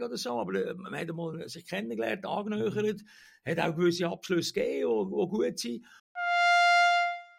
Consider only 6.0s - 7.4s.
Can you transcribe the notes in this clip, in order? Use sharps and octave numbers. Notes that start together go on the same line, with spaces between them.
F5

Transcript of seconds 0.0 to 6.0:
oder so, aber äh, man hat mal sich kennengelernt, angenöchert, hat auch gewisse Abschlüsse gegeben, die, gut sind.